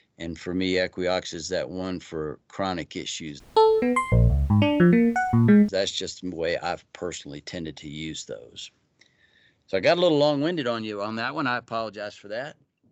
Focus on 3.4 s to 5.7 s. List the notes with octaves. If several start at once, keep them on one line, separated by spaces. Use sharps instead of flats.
A4
B3
C6
A#1
C#2
G#2
D4
F3
A#3
F#5
A#2
G#3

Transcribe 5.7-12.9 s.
That's just the way I've personally tended to use those. So I got a little long winded on you on that one. I apologize for that.